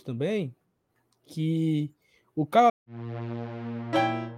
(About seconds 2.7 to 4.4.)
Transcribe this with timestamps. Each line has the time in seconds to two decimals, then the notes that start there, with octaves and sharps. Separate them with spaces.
2.86 A#2
3.93 E4 C#5 G5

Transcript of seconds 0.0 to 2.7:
também, que o Carlos